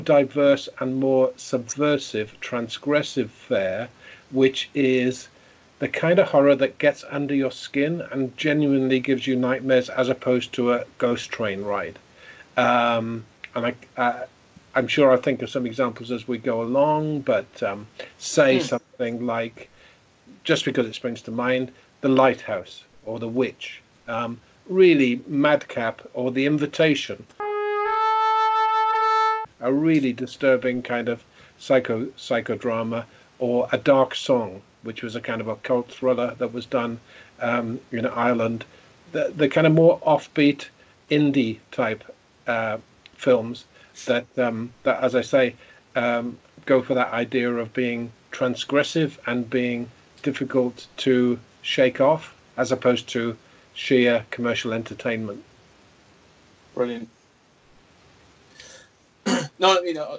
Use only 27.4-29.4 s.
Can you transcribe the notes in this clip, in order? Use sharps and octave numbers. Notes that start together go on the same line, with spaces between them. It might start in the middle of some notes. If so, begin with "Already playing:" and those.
Already playing: G#4
A4
A4